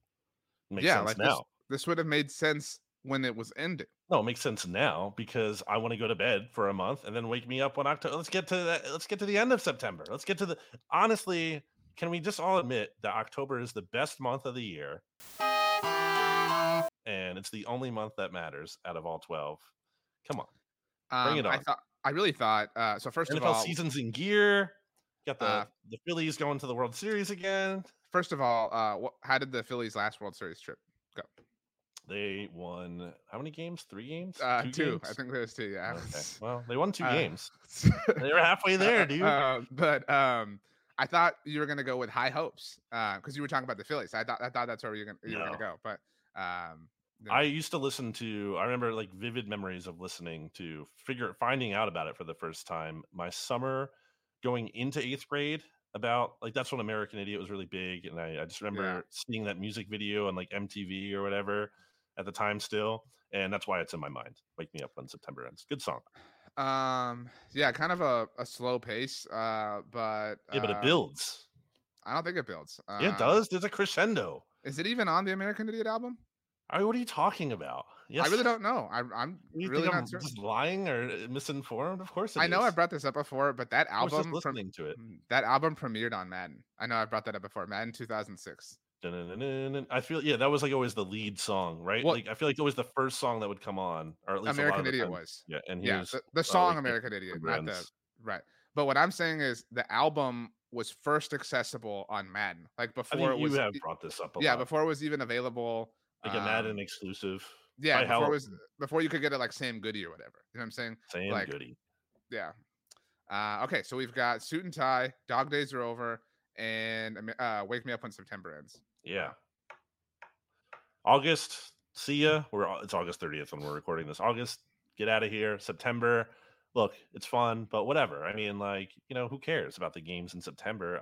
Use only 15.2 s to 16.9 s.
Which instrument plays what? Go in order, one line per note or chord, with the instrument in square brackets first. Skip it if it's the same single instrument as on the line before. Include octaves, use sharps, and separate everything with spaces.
[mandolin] C4 [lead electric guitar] G#4 [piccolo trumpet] D#5
[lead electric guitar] E3 [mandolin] E4 A#4 A5 [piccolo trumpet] G4
[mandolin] B3 A4
E4 A#4 C5